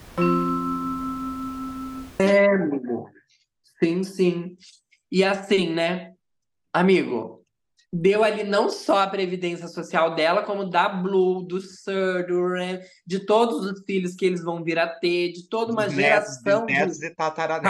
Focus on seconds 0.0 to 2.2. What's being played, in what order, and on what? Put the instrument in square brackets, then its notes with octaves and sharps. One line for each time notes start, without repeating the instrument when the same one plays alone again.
[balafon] F3 F4 [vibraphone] C4 E6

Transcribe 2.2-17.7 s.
É, amigo. Sim, sim. E assim, né? Amigo, deu ali não só a previdência social dela, como da Blue, do Sir, do Ren, de todos os filhos que eles vão vir a ter, de toda uma netos, geração de bisnetos e tataranetos.